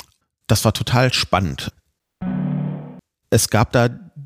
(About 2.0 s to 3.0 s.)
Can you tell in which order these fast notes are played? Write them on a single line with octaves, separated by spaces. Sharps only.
F#3 B3 D3